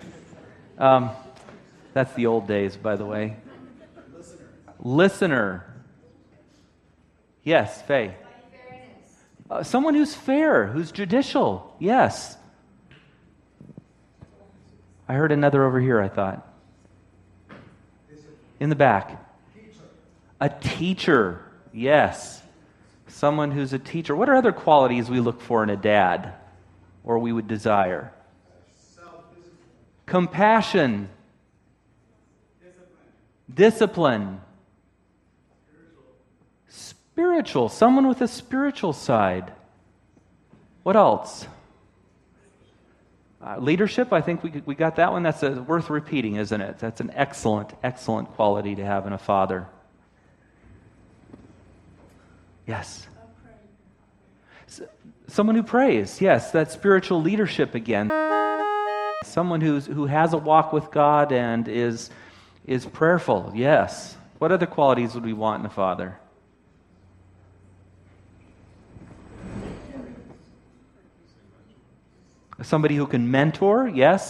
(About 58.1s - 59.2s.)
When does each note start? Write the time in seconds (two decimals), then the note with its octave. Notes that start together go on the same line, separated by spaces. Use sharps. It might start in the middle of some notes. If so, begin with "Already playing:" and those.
Already playing: D#4
58.30 G#4
58.58 G#4
58.86 D#5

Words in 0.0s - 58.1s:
Um, that's the old days, by the way. Listener. Listener. Yes, Faye. Uh, someone who's fair, who's judicial. Yes. I heard another over here, I thought. In the back. A teacher, yes. Someone who's a teacher. What are other qualities we look for in a dad or we would desire? Compassion, discipline, spiritual, someone with a spiritual side. What else? Uh, leadership, I think we, we got that one. That's a, worth repeating, isn't it? That's an excellent, excellent quality to have in a father. Yes. Someone who prays, yes, that spiritual leadership again.